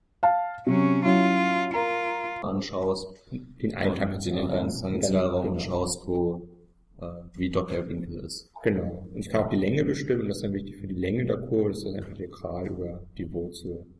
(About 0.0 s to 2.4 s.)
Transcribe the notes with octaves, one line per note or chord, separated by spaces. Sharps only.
F5 A5
C3 F#3 C#4
F#3 C#4 E4 F4
F4 A#4 A#5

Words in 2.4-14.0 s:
anschaust. den einen und den Tangentialraum. einen Tangentialraum Genau. schaust, wo, äh, wie dort der Winkel ist. Genau. Und ich kann auch die Länge bestimmen, das ist dann wichtig für die Länge der Kurve, das ist dann einfach integral über die Wurzel